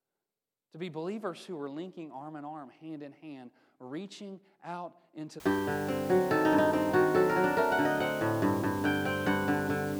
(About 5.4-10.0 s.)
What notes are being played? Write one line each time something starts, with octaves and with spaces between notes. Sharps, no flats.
G2 G4
D3
C4
F#3
D#3 A4
D#4
G2
D#4
C4 D#4
D#3 F#4
F#3 A4
A#4
F#3
D4
A3 A#4
F#5
D3
D#5
C4 F#5
A2
G2
G2
D3 G5
C4 G5
G2 F#5
D3
D3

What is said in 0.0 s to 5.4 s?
To be believers who are linking arm in arm, hand in hand, reaching out into